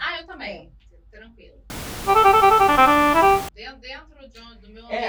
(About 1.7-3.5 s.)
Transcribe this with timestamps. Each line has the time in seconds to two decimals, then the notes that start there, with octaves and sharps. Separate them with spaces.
2.07 G4
2.15 A4
2.24 G4
2.33 A4
2.42 G4
2.51 A4
2.60 G4
2.68 D4
2.77 C4
2.87 D4
3.14 E4
3.22 G4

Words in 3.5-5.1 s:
Dentro, dentro de do meu É.